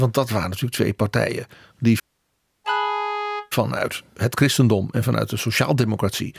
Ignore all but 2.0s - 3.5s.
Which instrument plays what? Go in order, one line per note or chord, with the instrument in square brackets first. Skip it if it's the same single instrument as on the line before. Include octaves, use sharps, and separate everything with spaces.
[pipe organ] G#4 [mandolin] A5 B5 F#6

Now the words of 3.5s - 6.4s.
vanuit het christendom en vanuit de sociaaldemocratie